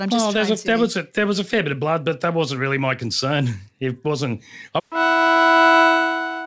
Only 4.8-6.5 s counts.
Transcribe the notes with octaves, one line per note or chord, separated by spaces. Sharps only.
E4 F#5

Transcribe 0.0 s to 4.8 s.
I'm just. Oh, trying a, to... there was a there was a fair bit of blood, but that wasn't really my concern. It wasn't. I